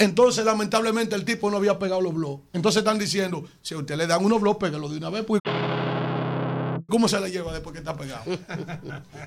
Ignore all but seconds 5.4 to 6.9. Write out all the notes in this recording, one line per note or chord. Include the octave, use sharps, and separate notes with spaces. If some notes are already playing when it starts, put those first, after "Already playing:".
C3 E3 G#4